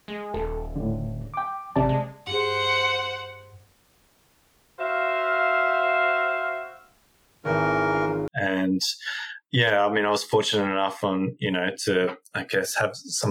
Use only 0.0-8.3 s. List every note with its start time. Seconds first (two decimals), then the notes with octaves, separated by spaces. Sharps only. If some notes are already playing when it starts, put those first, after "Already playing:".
0.08 G#3
0.34 D#1 A4
0.76 A2 D3
1.34 G5 D6
1.76 G#1 C3 D5 A5
1.89 G#3
2.27 G2 G#4 C5 F#5
4.79 F#4 C5 E5 F5
7.45 G#1 E3 A#4 C#6 G6
7.93 F4